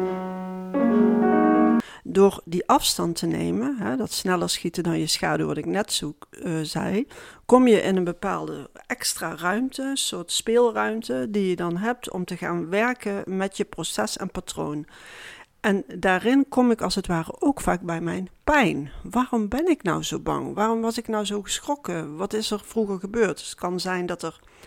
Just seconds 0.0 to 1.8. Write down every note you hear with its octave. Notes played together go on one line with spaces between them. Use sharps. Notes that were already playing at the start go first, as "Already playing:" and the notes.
Already playing: F#3
C#4
A#3
G#3
F#3
G#3
F#4
D#4
D#4
A#3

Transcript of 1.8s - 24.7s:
Door die afstand te nemen, hè, dat sneller schieten dan je schaduw, wat ik net zoek, uh, zei, kom je in een bepaalde extra ruimte, een soort speelruimte, die je dan hebt om te gaan werken met je proces en patroon. En daarin kom ik als het ware ook vaak bij mijn pijn. Waarom ben ik nou zo bang? Waarom was ik nou zo geschrokken? Wat is er vroeger gebeurd? het kan zijn dat er